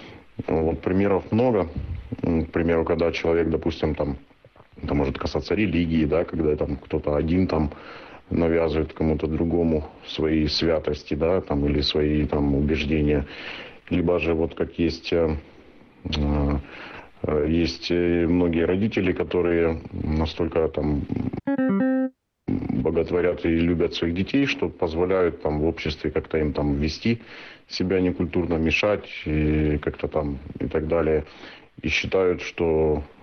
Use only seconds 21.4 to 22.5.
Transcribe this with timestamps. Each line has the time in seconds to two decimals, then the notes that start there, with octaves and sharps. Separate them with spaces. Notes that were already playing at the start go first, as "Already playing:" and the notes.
21.47 C#4
21.58 C4
21.69 G3
21.80 C4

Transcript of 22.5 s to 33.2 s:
боготворят и любят своих детей, что позволяют там в обществе как-то им там вести себя некультурно, мешать и как-то там и так далее. И считают, что